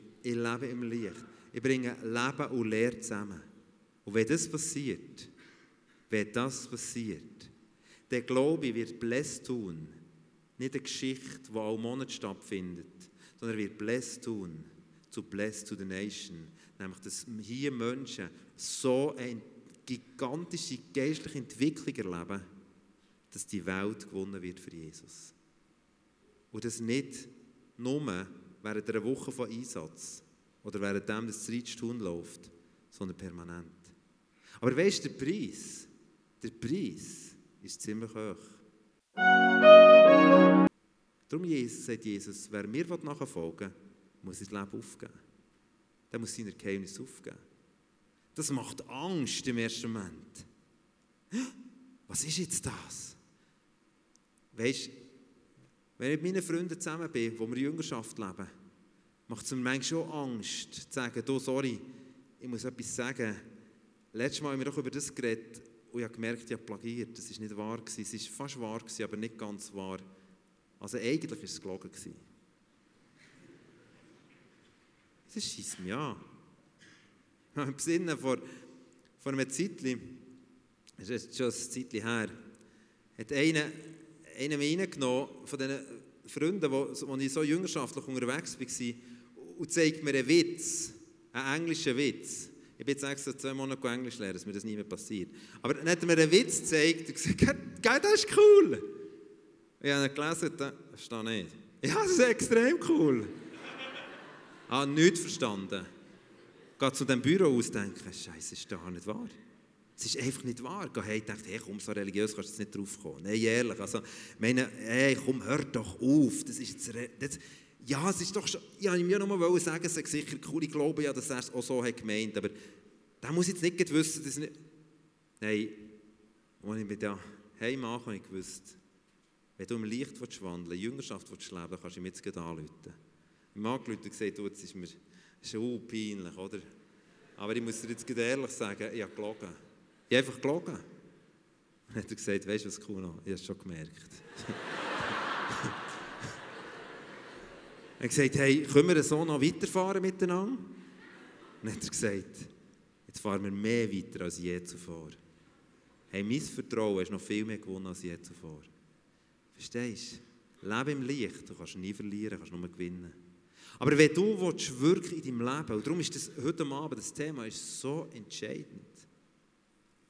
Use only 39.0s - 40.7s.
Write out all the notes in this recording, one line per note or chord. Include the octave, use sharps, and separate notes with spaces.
F#3 A#3 C#4 F#5
D#5
D#3 F#3 C#4 C#5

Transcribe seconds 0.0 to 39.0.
ich lebe im Licht. Ich bringe Leben und Lehre zusammen. Und wenn das passiert, wenn das passiert, der Glaube wird blessed tun. Nicht eine Geschichte, die auch Monat stattfindet, sondern er wird blessed tun zu Blessed to the Nation. Nämlich, dass hier Menschen so eine gigantische geistliche Entwicklung erleben, dass die Welt gewonnen wird für Jesus. Und das nicht nur während einer Woche von Einsatz oder während dem das Zeitstund läuft, sondern permanent. Aber weißt du, der Preis, der Preis ist ziemlich hoch.